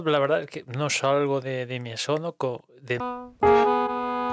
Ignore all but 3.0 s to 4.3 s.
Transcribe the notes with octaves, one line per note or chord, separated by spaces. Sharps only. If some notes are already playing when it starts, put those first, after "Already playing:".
Already playing: B3
A#3 G#4
B3
B3